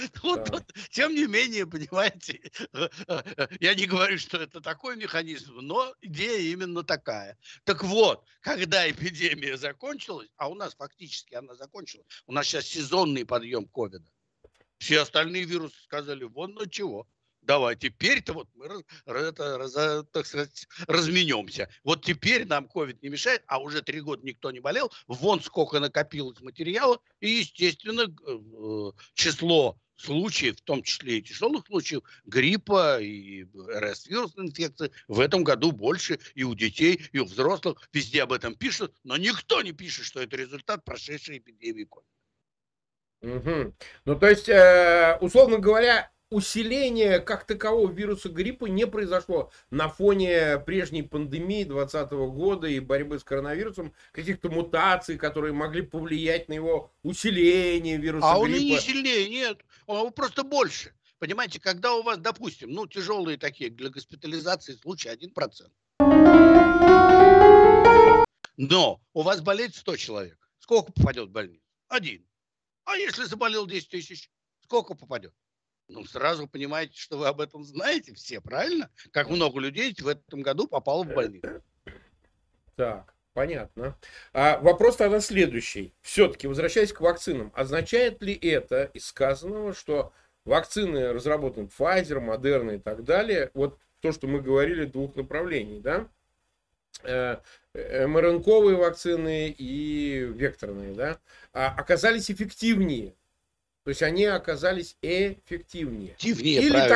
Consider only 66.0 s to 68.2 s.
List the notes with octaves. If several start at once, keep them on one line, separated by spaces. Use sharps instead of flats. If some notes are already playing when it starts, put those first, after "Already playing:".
Already playing: C#4 D4
D#4
F4
E4
F4
F4
F#4
F#4
G4
G#4
A4
A#4
A4
A#4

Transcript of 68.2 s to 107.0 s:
но у вас болеет 100 человек, сколько попадет в больницу? Один. А если заболел 10 тысяч, сколько попадет? Ну, сразу понимаете, что вы об этом знаете все, правильно? Как много людей в этом году попало в больницу. Так, понятно. А вопрос тогда следующий. Все-таки, возвращаясь к вакцинам, означает ли это из сказанного, что вакцины разработаны Pfizer, Moderna и так далее, вот то, что мы говорили, двух направлений, да? Э, э, МРНКовые вакцины и векторные, да, а оказались эффективнее то есть они оказались эффективнее. Эффективнее, Или правильно.